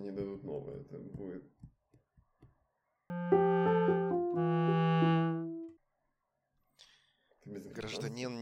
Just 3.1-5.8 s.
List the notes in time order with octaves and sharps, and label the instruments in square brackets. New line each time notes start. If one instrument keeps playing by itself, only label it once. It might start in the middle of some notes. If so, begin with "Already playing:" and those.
Already playing: [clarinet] F3
[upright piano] G4
A4
G4
F4
[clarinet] E3 [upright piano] F4
[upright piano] G4
E4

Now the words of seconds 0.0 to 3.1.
не дадут новое. Это будет...